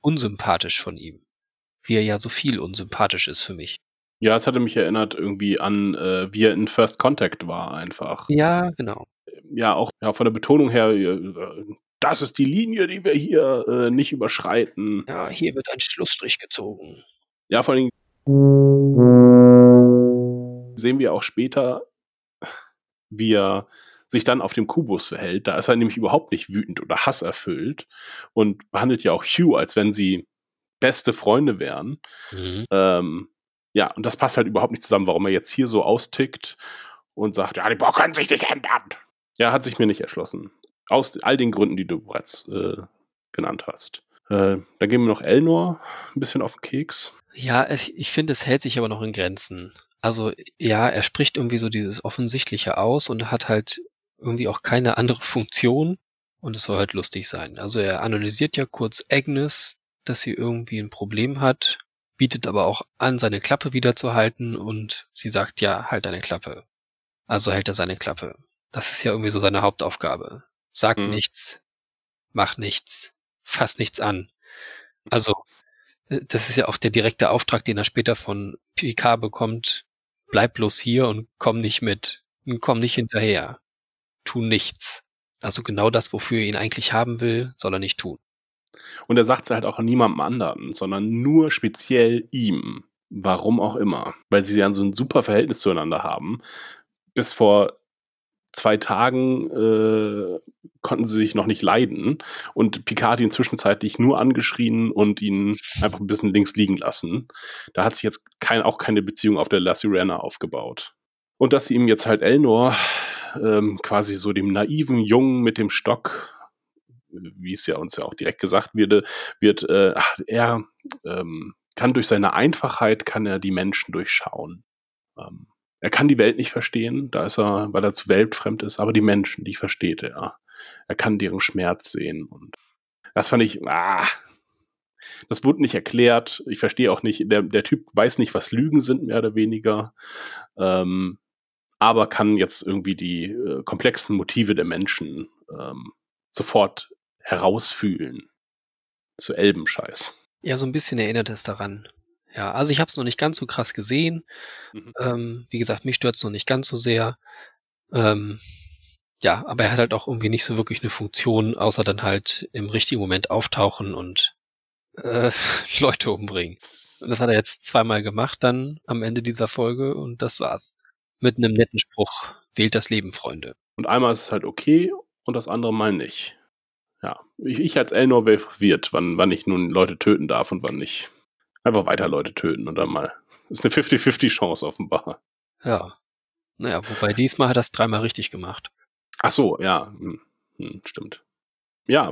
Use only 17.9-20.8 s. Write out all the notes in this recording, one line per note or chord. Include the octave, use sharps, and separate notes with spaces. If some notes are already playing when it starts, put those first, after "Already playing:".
C#3
B2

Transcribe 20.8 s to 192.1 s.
sehen wir auch später, wie er sich dann auf dem Kubus verhält. Da ist er nämlich überhaupt nicht wütend oder hasserfüllt und behandelt ja auch Hugh, als wenn sie beste Freunde wären. Ähm, ja, und das passt halt überhaupt nicht zusammen, warum er jetzt hier so austickt und sagt, ja, die Borg können sich nicht ändern. Ja, hat sich mir nicht erschlossen. Aus all den Gründen, die du bereits äh, genannt hast. Äh, dann gehen wir noch Elnor ein bisschen auf den Keks. Ja, es, ich finde, es hält sich aber noch in Grenzen. Also ja, er spricht irgendwie so dieses Offensichtliche aus und hat halt irgendwie auch keine andere Funktion und es soll halt lustig sein. Also er analysiert ja kurz Agnes, dass sie irgendwie ein Problem hat, bietet aber auch an, seine Klappe wieder zu halten und sie sagt, ja, halt deine Klappe. Also hält er seine Klappe. Das ist ja irgendwie so seine Hauptaufgabe. Sag Mhm. nichts, mach nichts, fass nichts an. Also, äh, das ist ja auch der direkte Auftrag, den er später von Picard bekommt. Bleib bloß hier und komm nicht mit. Und komm nicht hinterher. Tu nichts. Also genau das, wofür er ihn eigentlich haben will, soll er nicht tun. Und er sagt es halt auch niemandem anderen, sondern nur speziell ihm. Warum auch immer. Weil sie ja so ein super Verhältnis zueinander haben. Bis vor zwei Tagen äh, konnten sie sich noch nicht leiden. Und Picard ihn zwischenzeitlich nur angeschrien und ihn einfach ein bisschen links liegen lassen. Da hat sich jetzt kein, auch keine Beziehung auf der La Sirena aufgebaut. Und dass sie ihm jetzt halt Elnor ähm, quasi so dem naiven Jungen mit dem Stock, wie es ja uns ja auch direkt gesagt wird, wird äh, er ähm, kann durch seine Einfachheit kann er die Menschen durchschauen. Ähm, er kann die Welt nicht verstehen, da ist er, weil er zu weltfremd ist, aber die Menschen, die versteht er. Er kann deren Schmerz sehen und das fand ich, ah, das wurde nicht erklärt. Ich verstehe auch nicht, der, der Typ weiß nicht, was Lügen sind, mehr oder weniger. Ähm, aber kann jetzt irgendwie die äh, komplexen Motive der Menschen ähm, sofort herausfühlen. Zu Elbenscheiß. Ja, so ein bisschen erinnert es daran. Ja, also ich habe es noch nicht ganz so krass gesehen. Mhm. Ähm, wie gesagt, mich stört es noch nicht ganz so sehr. Ähm, ja, aber er hat halt auch irgendwie nicht so wirklich eine Funktion, außer dann halt im richtigen Moment auftauchen und äh, Leute umbringen. Und das hat er jetzt zweimal gemacht dann am Ende dieser Folge und das war's. Mit einem netten Spruch. Wählt das Leben, Freunde. Und einmal ist es halt okay und das andere Mal nicht. Ja, ich, ich als Elnor wäre verwirrt, wann, wann ich nun Leute töten darf und wann nicht. Einfach weiter Leute töten und dann mal. Das ist eine 50-50 Chance offenbar. Ja. Naja, wobei diesmal hat er es dreimal richtig gemacht. Ach so, ja, hm, hm, stimmt. Ja,